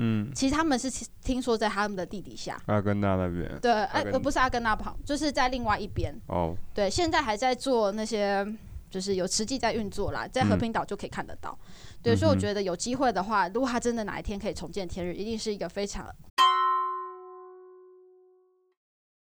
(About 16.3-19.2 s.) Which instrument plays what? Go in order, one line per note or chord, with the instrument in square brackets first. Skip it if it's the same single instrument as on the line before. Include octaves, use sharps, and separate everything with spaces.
[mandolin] F#4 C6 E6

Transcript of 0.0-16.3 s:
嗯，其实他们是听说在他们的地底下，阿根纳那边。对，哎，呃，不是阿根纳旁，就是在另外一边。哦，对，现在还在做那些，就是有实际在运作啦，在和平岛就可以看得到。嗯，对，所以我觉得有机会的话，如果他真的哪一天可以重见天日，一定是一个非常